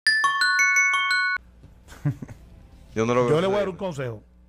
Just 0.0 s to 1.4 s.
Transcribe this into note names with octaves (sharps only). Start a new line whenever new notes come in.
A6
C#6
F#6
C#7
C#7
C#6
F#6